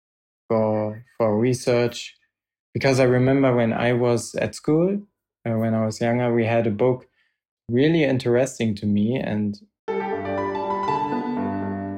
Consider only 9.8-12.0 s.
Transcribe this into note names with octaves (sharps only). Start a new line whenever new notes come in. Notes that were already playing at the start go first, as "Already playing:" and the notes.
G3 A4
G4
G2
D5
G3 B5
A5
G3
B5
B5
D3 A5
B3
G2
G2